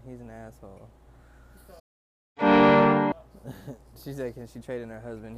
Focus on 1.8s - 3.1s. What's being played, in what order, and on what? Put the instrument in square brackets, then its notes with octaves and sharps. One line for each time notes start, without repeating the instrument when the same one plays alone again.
[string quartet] D3 G3 A#3 D4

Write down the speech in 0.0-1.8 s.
He's an asshole.